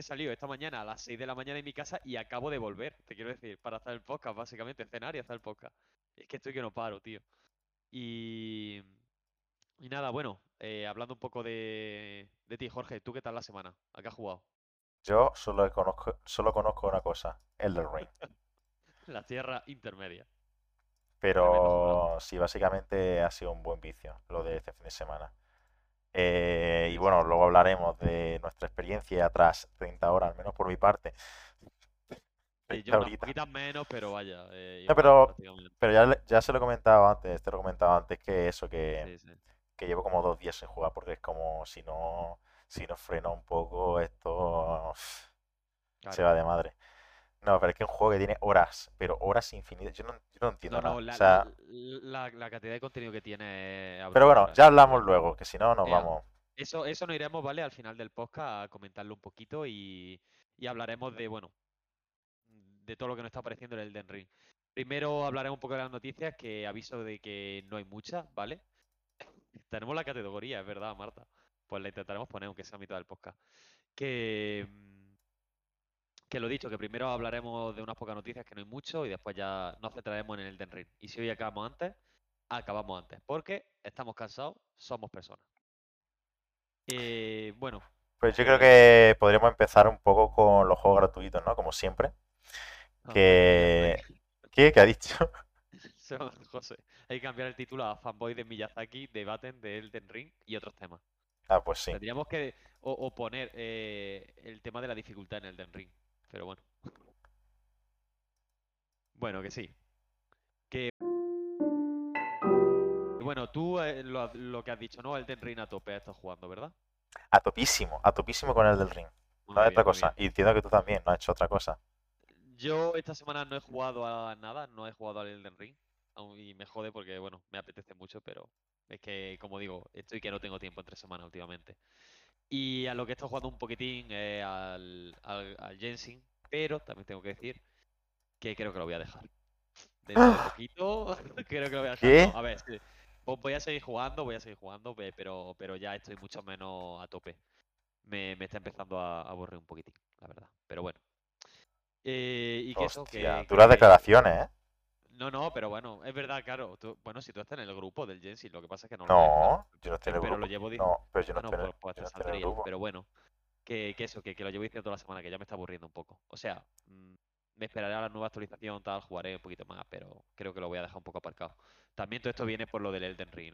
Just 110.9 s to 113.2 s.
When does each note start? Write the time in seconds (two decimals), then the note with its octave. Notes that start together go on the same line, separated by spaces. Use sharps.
111.00 F4
111.60 D4
112.15 A5 B6 E7
112.42 C#2 F#3 G3 G4 D#6